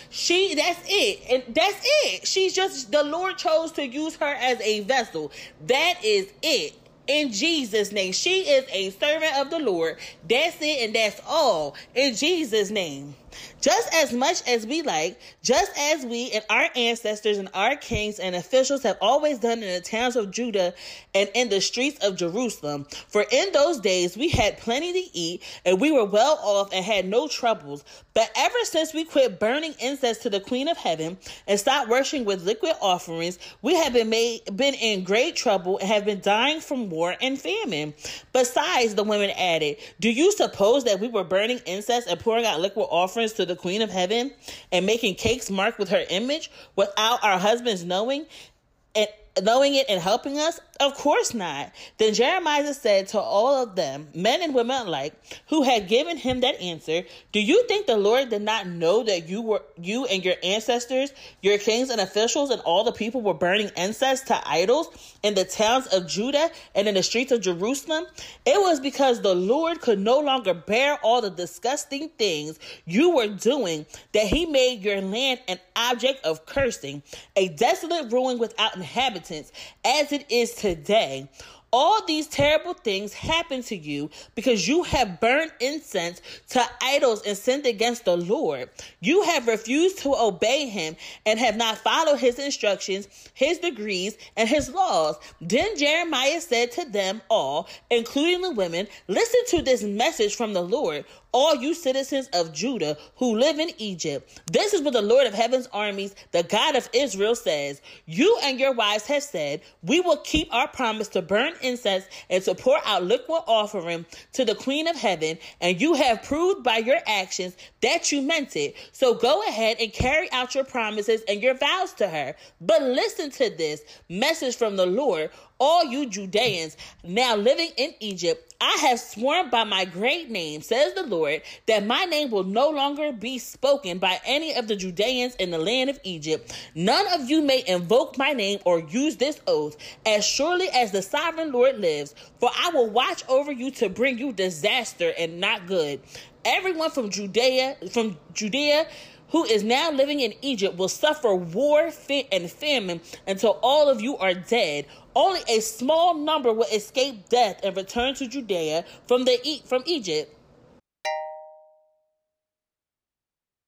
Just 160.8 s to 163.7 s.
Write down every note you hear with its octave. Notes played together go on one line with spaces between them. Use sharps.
D#5 G5 A#5 B6 C7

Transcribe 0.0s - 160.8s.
She that's it. And that's it. She's just the Lord chose to use her as a vessel. That is it. In Jesus' name. She is a servant of the Lord. That's it and that's all. In Jesus' name. Just as much as we like, just as we and our ancestors and our kings and officials have always done in the towns of Judah and in the streets of Jerusalem. For in those days we had plenty to eat and we were well off and had no troubles. But ever since we quit burning incense to the Queen of Heaven and stopped worshiping with liquid offerings, we have been made been in great trouble and have been dying from war and famine. Besides, the women added, Do you suppose that we were burning incense and pouring out liquid offerings to the Queen of Heaven and making cakes marked with her image without our husbands knowing? And knowing it and helping us? Of course not. Then Jeremiah said to all of them, men and women alike, who had given him that answer, Do you think the Lord did not know that you were you and your ancestors, your kings and officials, and all the people were burning incense to idols in the towns of Judah and in the streets of Jerusalem? It was because the Lord could no longer bear all the disgusting things you were doing that he made your land an object of cursing, a desolate ruin without inhabitants, as it is today. All these terrible things happen to you because you have burned incense to idols and sinned against the Lord. You have refused to obey him and have not followed his instructions, his degrees, and his laws. Then Jeremiah said to them all, including the women, Listen to this message from the Lord all you citizens of Judah who live in Egypt. This is what the Lord of heaven's armies, the God of Israel, says. You and your wives have said, We will keep our promise to burn incense and to pour out liquid offering to the Queen of heaven, and you have proved by your actions that you meant it. So go ahead and carry out your promises and your vows to her. But listen to this message from the Lord all you Judeans now living in Egypt, I have sworn by my great name, says the Lord, that my name will no longer be spoken by any of the Judeans in the land of Egypt. None of you may invoke my name or use this oath, as surely as the sovereign Lord lives, for I will watch over you to bring you disaster and not good. Everyone from Judea, from Judea, who is now living in Egypt will suffer war and famine until all of you are dead. Only a small number will escape death and return to Judea from the from Egypt.